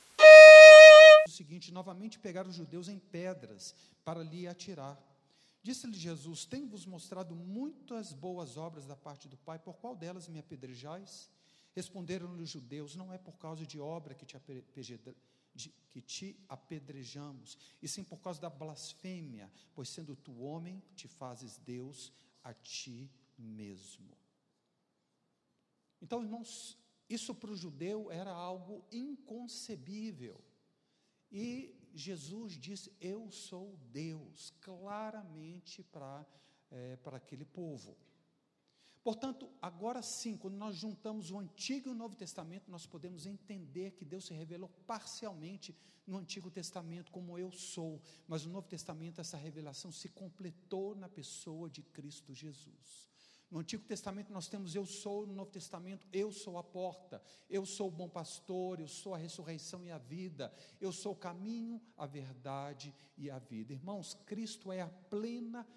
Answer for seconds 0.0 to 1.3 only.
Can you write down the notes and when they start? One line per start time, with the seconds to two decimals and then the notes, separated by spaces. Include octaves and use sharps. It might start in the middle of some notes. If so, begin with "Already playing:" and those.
0.22 D#5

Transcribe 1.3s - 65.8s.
o seguinte: Novamente pegaram os judeus em pedras para lhe atirar. Disse-lhe Jesus: Tenho-vos mostrado muitas boas obras da parte do Pai, por qual delas me apedrejais? Responderam-lhe os judeus: Não é por causa de obra que te, que te apedrejamos, e sim por causa da blasfêmia, pois sendo tu homem, te fazes Deus a ti mesmo. Então, irmãos, isso para o judeu era algo inconcebível. E Jesus disse: Eu sou Deus, claramente para, é, para aquele povo. Portanto, agora sim, quando nós juntamos o Antigo e o Novo Testamento, nós podemos entender que Deus se revelou parcialmente no Antigo Testamento como eu sou, mas no Novo Testamento essa revelação se completou na pessoa de Cristo Jesus. No Antigo Testamento nós temos eu sou, no Novo Testamento eu sou a porta, eu sou o bom pastor, eu sou a ressurreição e a vida, eu sou o caminho, a verdade e a vida. Irmãos, Cristo é a plena